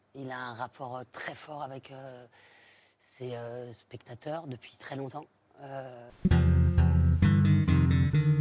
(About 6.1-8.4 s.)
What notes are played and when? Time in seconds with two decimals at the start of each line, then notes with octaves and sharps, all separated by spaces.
6.25 F#3
6.30 E2 C3 F3
6.77 E2 C3
7.22 G2 D3 E3
7.45 D#3
7.67 F2 C3 D#3
7.90 D3
8.13 D3 D#3